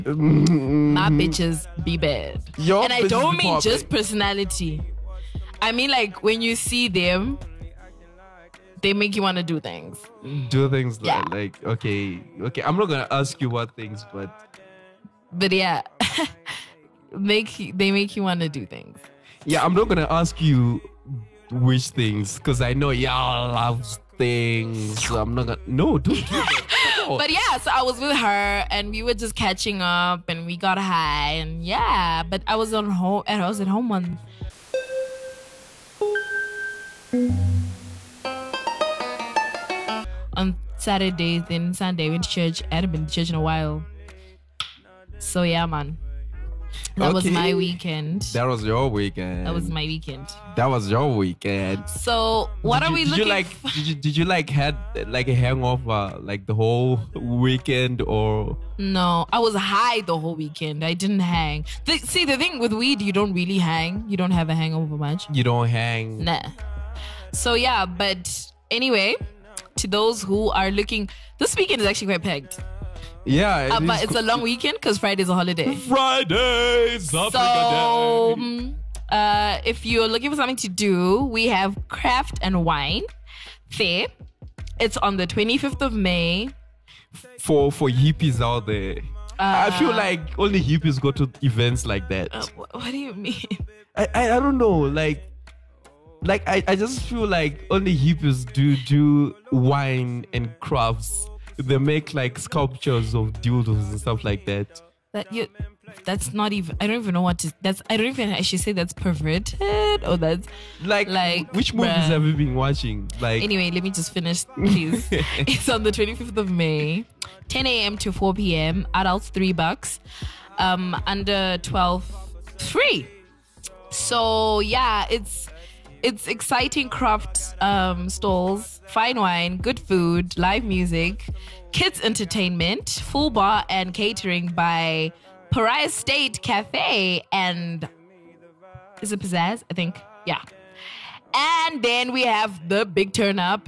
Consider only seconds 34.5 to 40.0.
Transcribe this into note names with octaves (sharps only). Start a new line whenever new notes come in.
C5
G#4
G6
B3
F#2
C4
C5
A#5
D#5
B3
A#3
A5
F5
F#4
A3